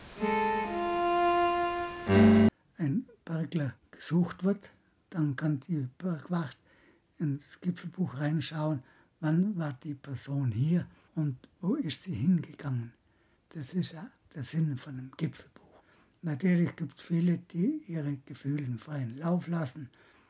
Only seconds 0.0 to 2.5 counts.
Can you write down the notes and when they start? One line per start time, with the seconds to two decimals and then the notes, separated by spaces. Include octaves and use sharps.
0.18 G#3 A4
0.70 F4
2.07 G2 A3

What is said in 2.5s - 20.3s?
ein Bergler gesucht wird, dann kann die Bergwacht ins Gipfelbuch reinschauen, wann war die Person hier und wo ist sie hingegangen. Das ist ja der Sinn von einem Gipfelbuch. Natürlich gibt es viele, die ihre Gefühle freien Lauf lassen